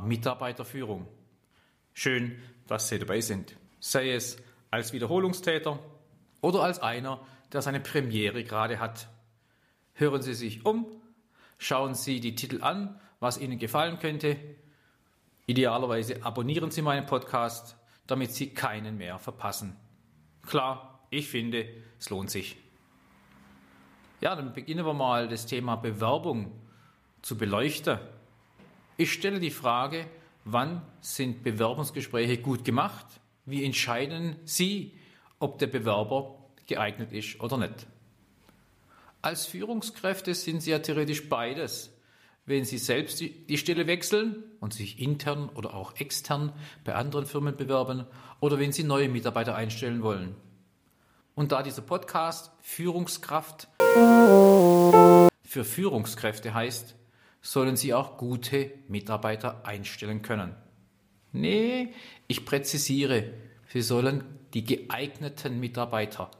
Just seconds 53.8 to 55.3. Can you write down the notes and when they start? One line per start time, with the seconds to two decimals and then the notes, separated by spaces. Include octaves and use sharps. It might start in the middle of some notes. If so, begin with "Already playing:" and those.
Already playing: A#4 C5
53.96 A#3
54.27 G3
54.60 F3
54.93 F3 A4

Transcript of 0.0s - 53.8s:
Mitarbeiterführung. Schön, dass Sie dabei sind. Sei es als Wiederholungstäter oder als einer, der seine Premiere gerade hat. Hören Sie sich um, schauen Sie die Titel an, was Ihnen gefallen könnte. Idealerweise abonnieren Sie meinen Podcast, damit Sie keinen mehr verpassen. Klar, ich finde, es lohnt sich. Ja, dann beginnen wir mal das Thema Bewerbung zu beleuchten. Ich stelle die Frage, wann sind Bewerbungsgespräche gut gemacht? Wie entscheiden Sie, ob der Bewerber geeignet ist oder nicht? Als Führungskräfte sind Sie ja theoretisch beides. Wenn Sie selbst die Stelle wechseln und sich intern oder auch extern bei anderen Firmen bewerben oder wenn Sie neue Mitarbeiter einstellen wollen. Und da dieser Podcast Führungskraft